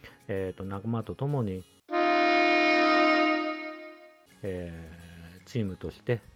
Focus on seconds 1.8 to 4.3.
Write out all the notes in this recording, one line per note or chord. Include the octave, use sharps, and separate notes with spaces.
D#4 F4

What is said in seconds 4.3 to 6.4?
えーチームとして、